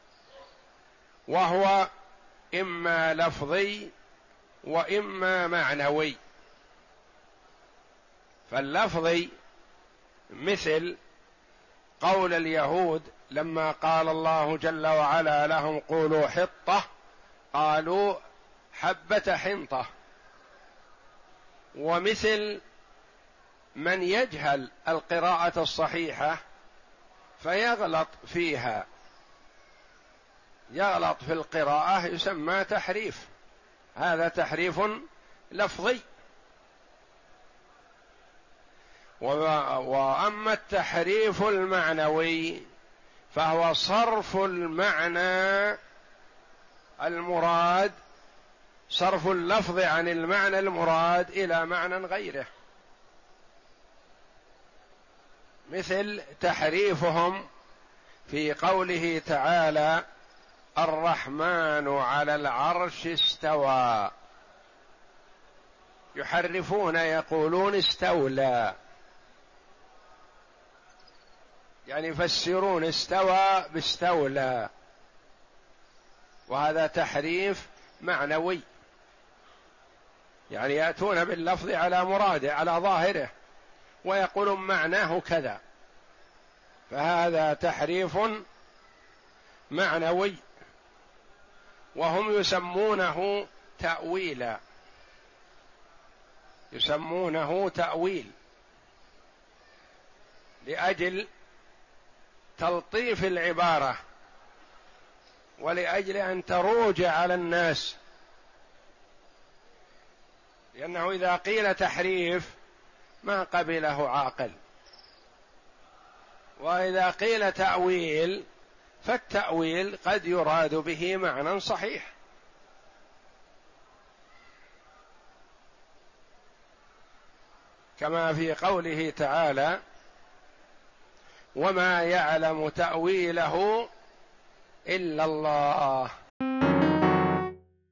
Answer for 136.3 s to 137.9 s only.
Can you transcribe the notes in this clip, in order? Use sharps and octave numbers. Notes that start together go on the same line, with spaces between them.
C4
F2 D#3 F#3 C#4
C#4
D#4
F2 D#3 F#3 F#4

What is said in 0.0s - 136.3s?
وهو إما لفظي وإما معنوي. فاللفظي مثل قول اليهود لما قال الله جل وعلا لهم قولوا حطة قالوا حبة حنطة. ومثل من يجهل القراءة الصحيحة فيغلط فيها. يغلط في القراءة يسمى تحريف. هذا تحريف لفظي. وأما التحريف المعنوي فهو صرف المعنى المراد صرف اللفظ عن المعنى المراد إلى معنى غيره. مثل تحريفهم في قوله تعالى الرحمن على العرش استوى. يحرفون يقولون استولى. يعني يفسرون استوى باستولى. وهذا تحريف معنوي. يعني يأتون باللفظ على مراده على ظاهره ويقولون معناه كذا. فهذا تحريف معنوي. وهم يسمونه تأويلا. يسمونه تأويل. لأجل تلطيف العبارة. ولأجل أن تروج على الناس. لأنه إذا قيل تحريف ما قبله عاقل. وإذا قيل تأويل فالتأويل قد يراد به معنى صحيح. كما في قوله تعالى وما يعلم تأويله إلا الله